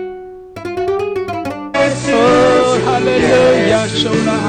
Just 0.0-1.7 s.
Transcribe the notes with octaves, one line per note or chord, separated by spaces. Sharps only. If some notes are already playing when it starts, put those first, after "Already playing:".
Already playing: F#4
E4
F4
F#4
G4
G#4
F#4
F4
E4
C#4
D4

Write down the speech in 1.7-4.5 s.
哦，哈利路亚，手拉